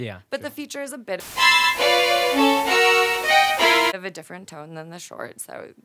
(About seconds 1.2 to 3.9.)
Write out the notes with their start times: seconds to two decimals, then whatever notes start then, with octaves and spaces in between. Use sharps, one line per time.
1.38 B5 C6 E6 G#6 A6 C7
1.77 F4 B4 C#5 D5 F5
2.33 C#4 A4
2.66 F#4 A#4 F#5 E6
3.24 D#5 F#5 G5
3.59 E4 F4 A#4 B5 C6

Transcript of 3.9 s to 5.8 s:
of a different tone than the short, so